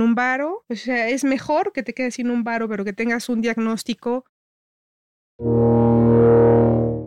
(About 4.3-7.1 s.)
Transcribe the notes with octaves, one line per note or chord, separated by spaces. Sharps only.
D#2 A#2 A#4